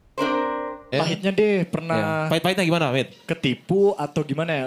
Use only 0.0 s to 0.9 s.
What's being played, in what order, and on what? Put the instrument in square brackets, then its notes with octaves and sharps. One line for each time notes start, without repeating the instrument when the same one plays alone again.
[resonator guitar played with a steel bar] C4 D4 A#4 C5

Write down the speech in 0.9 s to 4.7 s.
Pahit-pahitnya deh Iya. pernah Pahit-pahitnya gimana, Mit? ketipu atau gimana ya?